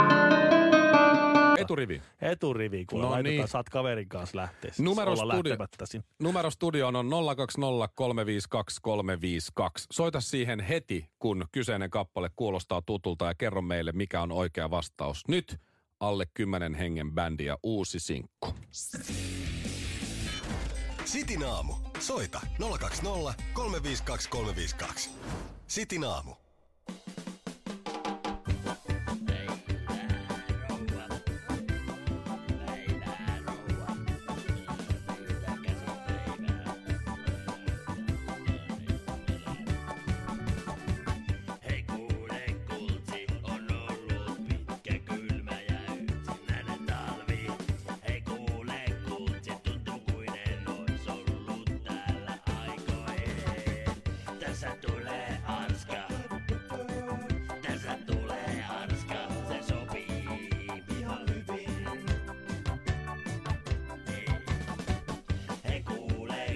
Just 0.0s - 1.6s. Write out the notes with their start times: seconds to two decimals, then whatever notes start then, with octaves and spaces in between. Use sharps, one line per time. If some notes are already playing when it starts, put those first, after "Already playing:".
Already playing: D3 F3 G#3
0.10 D4
0.31 D#4
0.51 E4
0.72 D#4
0.93 D4
1.14 D4
1.35 D4